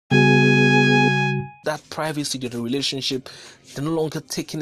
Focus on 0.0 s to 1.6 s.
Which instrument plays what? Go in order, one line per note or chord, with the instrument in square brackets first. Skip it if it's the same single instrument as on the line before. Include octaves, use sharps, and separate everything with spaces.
[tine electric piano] C#3 G3 F#4 [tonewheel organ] B3 G#4 [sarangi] G#5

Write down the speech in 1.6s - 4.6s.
that privacy to the relationship. They're no longer taking